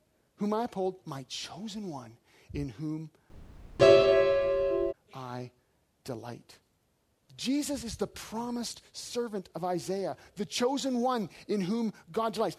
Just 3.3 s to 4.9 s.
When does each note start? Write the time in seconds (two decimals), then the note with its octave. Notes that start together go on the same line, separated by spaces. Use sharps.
3.80 F4 G4 C#5 D5 E5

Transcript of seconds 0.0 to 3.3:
whom I uphold, my chosen one, in whom